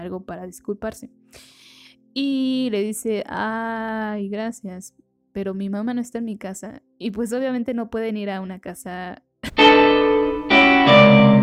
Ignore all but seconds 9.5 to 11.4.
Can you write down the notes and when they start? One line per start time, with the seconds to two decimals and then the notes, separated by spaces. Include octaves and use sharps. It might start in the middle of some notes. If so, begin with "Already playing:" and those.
9.58 D4 D#4 A4 B4 A5
10.50 C#4 E4 F#4 G4
10.86 C#2 C3 A#3 D5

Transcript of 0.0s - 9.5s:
algo para disculparse. Y le dice, ay, gracias, pero mi mamá no está en mi casa. Y pues obviamente no pueden ir a una casa